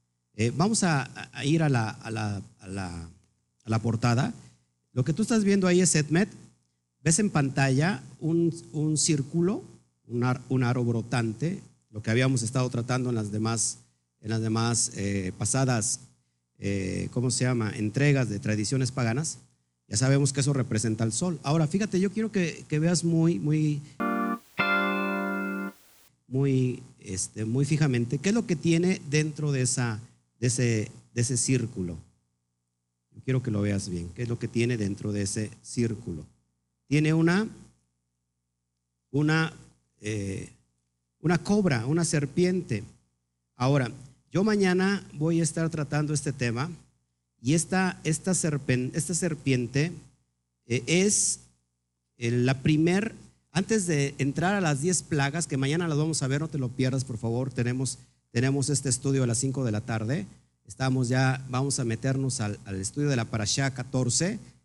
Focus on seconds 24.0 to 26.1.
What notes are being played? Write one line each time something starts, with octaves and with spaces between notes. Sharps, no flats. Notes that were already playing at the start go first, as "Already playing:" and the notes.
Already playing: G3 A#3 D4 F4
G3 D4 F4 C5 F5